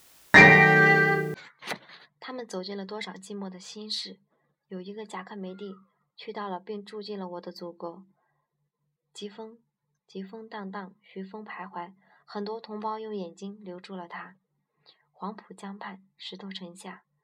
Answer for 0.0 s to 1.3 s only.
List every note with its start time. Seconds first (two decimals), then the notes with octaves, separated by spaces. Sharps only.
0.34 D#3 F#3 A3 G4 A#6 C7 D7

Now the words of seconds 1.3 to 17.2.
他们走进了多少寂寞的心事？有一个贾克梅蒂去到了并住进了我的祖国，疾风，疾风荡荡，徐风徘徊，很多同胞用眼睛留住了他。黄浦江畔，石头城下，